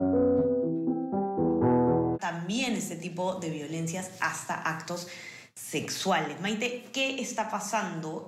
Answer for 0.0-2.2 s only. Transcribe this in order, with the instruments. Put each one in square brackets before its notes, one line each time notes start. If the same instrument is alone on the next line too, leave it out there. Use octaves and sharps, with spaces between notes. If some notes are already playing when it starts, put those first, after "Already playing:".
Already playing: [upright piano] F#2
B3
C3
E3
C4
G3
E2
B2
E2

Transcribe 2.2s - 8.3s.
también ese tipo de violencias hasta actos sexuales. Maite, ¿qué está pasando